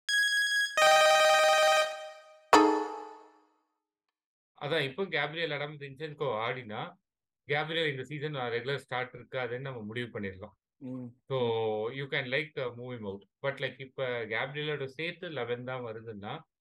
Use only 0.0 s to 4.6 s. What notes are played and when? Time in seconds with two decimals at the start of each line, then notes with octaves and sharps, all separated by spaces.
0.09 G#6
0.77 D#5 G5
2.53 D#4 G#4 A4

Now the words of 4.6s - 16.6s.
அதான் இப்போ கேப்ரியல் ஆடாம ஜின்சென்கோ ஆடினா கேப்ரியல் இந்த சீசன் ரெகுலர் ஸ்டார்ட் இருக்கு அதுன்னு நம்ம முடிவு பண்ணிடலாம். So you can like moving out but like இப்போ கேப்ரியலோட சேர்த்து லெவன் தான் வருதுன்னா